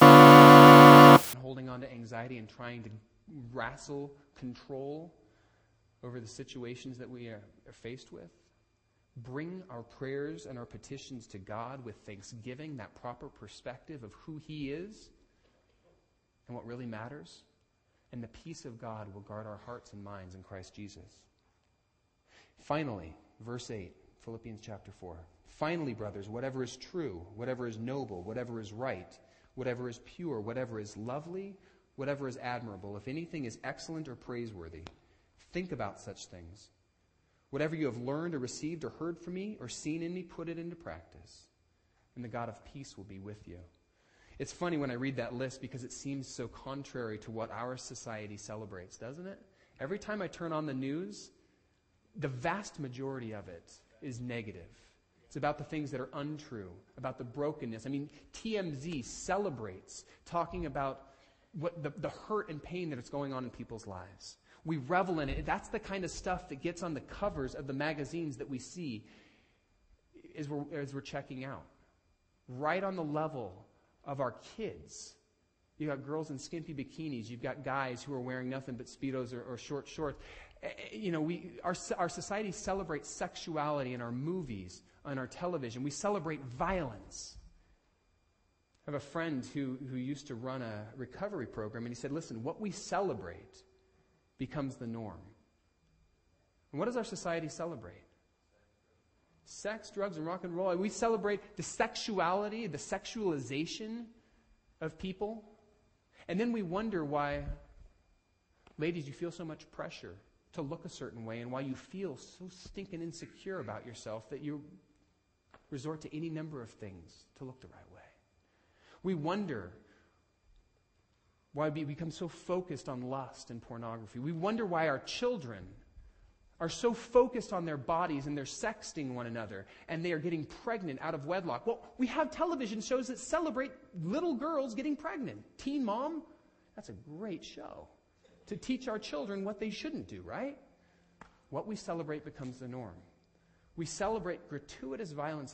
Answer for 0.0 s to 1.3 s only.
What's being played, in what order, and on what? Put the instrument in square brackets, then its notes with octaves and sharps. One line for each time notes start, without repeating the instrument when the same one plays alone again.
[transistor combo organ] D3 B3 F4 C#5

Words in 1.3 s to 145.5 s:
holding on to anxiety and trying to wrestle control over the situations that we are, faced with. Bring our prayers and our petitions to God with thanksgiving, that proper perspective of who He is and what really matters. And the peace of God will guard our hearts and minds in Christ Jesus. Finally, verse 8, Philippians chapter 4. Finally, brothers, whatever is true, whatever is noble, whatever is right, whatever is pure, whatever is lovely, whatever is admirable, if anything is excellent or praiseworthy, think about such things. Whatever you have learned or received or heard from me or seen in me, put it into practice. And the God of peace will be with you. It's funny when I read that list because it seems so contrary to what our society celebrates, doesn't it? Every time I turn on the news, the vast majority of it is negative. It's about the things that are untrue, about the brokenness. I mean, TMZ celebrates talking about what the, the hurt and pain that is going on in people's lives. We revel in it. That's the kind of stuff that gets on the covers of the magazines that we see as we're, as we're checking out. Right on the level of our kids. You've got girls in skimpy bikinis. You've got guys who are wearing nothing but Speedos or, or short shorts. Eh, eh, you know, we, our, our society celebrates sexuality in our movies, on our television. We celebrate violence. I have a friend who, who used to run a recovery program, and he said, Listen, what we celebrate becomes the norm. And what does our society celebrate? Sex, drugs, and rock and roll. We celebrate the sexuality, the sexualization of people. And then we wonder why, ladies, you feel so much pressure to look a certain way and why you feel so stinking insecure about yourself that you resort to any number of things to look the right way. We wonder why we become so focused on lust and pornography. We wonder why our children are so focused on their bodies and they're sexting one another and they are getting pregnant out of wedlock. Well, we have television shows that celebrate little girls getting pregnant. Teen Mom, that's a great show to teach our children what they shouldn't do, right? What we celebrate becomes the norm. We celebrate gratuitous violence